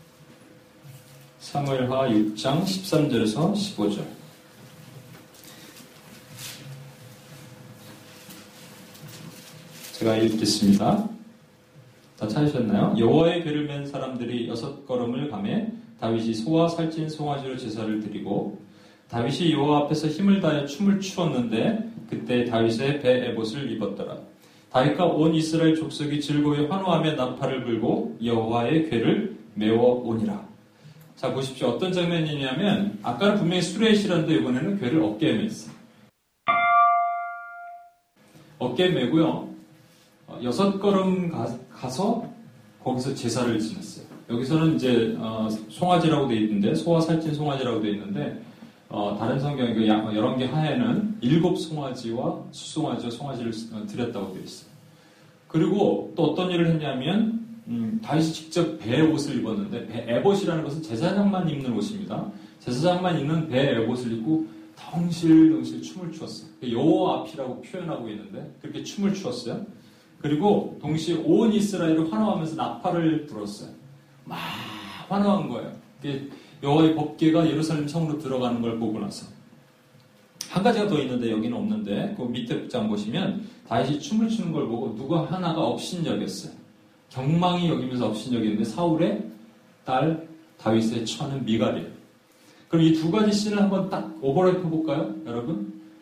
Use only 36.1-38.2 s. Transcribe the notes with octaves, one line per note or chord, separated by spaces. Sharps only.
F5 D6